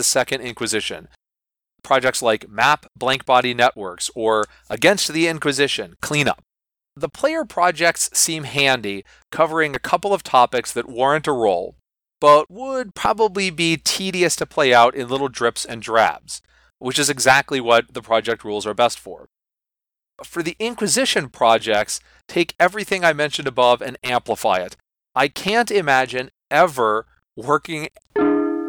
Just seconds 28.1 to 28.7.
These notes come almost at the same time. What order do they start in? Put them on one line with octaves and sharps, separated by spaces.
G#4 E4 D4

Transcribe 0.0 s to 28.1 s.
Second Inquisition. Projects like Map Blank Body Networks or Against the Inquisition Cleanup. The player projects seem handy, covering a couple of topics that warrant a roll, but would probably be tedious to play out in little drips and drabs which is exactly what the project rules are best for. For the Inquisition projects, take everything I mentioned above and amplify it. I can't imagine ever working